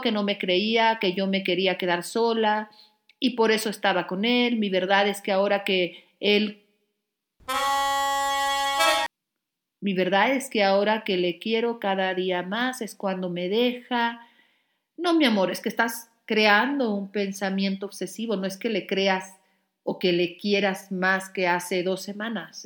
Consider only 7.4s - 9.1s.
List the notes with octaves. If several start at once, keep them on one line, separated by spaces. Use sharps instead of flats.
C4
C#4
E4
D#4